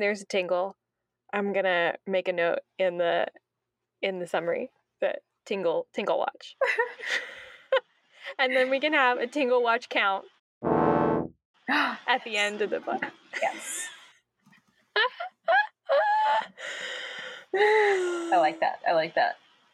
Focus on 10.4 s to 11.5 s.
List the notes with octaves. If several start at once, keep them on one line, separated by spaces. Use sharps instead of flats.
B1 E2 A#2 D3 A3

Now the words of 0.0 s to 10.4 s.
there's a tingle, I'm going to make a note in the in the summary that tingle tingle watch and then we can have a tingle watch count